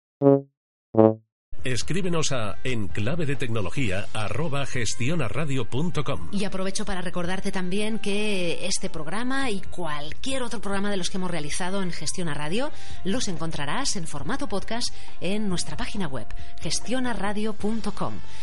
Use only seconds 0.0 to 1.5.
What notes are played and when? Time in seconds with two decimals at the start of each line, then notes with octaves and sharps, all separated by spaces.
0.22 C#3
0.95 A2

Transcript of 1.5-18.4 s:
Escríbenos a enclave de tecnología Y aprovecho para recordarte también que este programa y cualquier otro programa de los que hemos realizado en Gestiona Radio los encontrarás en formato podcast en nuestra página web gestionaradio.com.